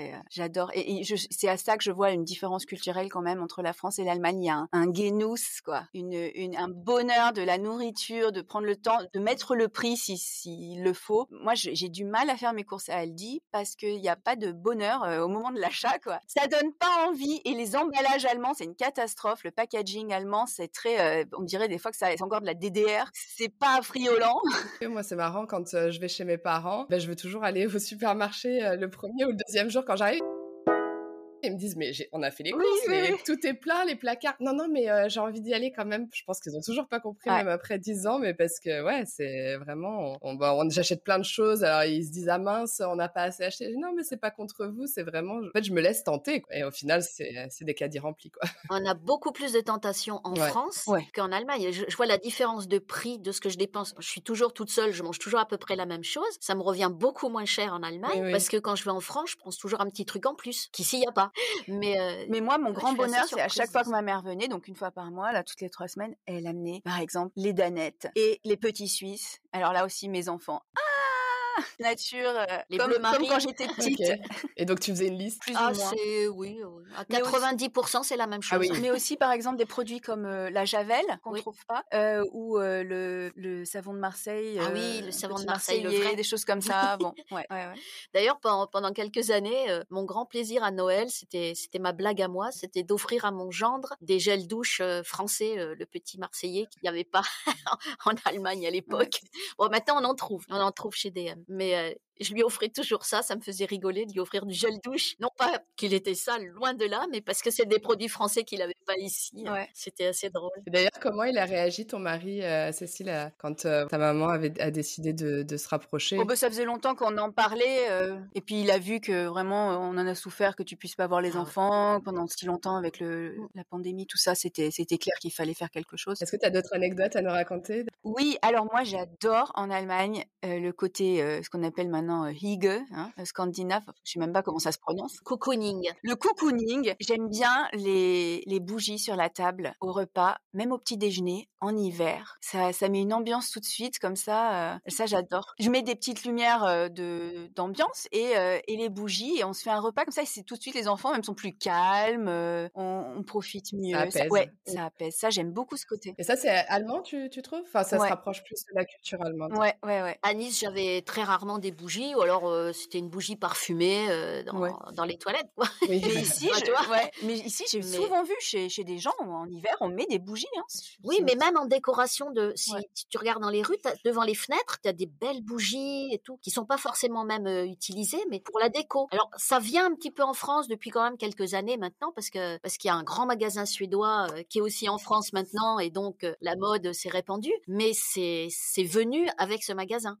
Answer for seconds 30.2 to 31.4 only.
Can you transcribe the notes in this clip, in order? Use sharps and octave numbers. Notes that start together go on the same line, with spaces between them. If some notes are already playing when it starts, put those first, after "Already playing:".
Already playing: E4 G4 C5 E5
E4 G#4 B4 D#5 F#5